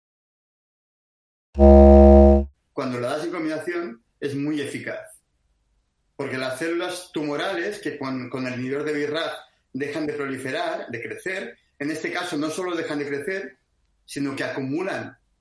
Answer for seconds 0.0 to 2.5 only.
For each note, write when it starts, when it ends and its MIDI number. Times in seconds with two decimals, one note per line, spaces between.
1.57 2.38 37